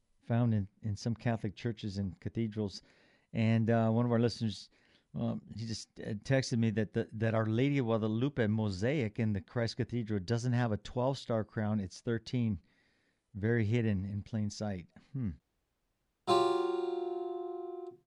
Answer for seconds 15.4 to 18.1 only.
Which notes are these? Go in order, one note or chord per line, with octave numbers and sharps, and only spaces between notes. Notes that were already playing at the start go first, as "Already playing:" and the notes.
F#3 F4 G4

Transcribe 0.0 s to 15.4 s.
found in, in some Catholic churches and cathedrals. And uh, one of our listeners, um, he just uh, texted me that the, that Our Lady of Guadalupe mosaic in the Christ Cathedral doesn't have a 12 star crown, it's 13, very hidden in plain sight. Hmm.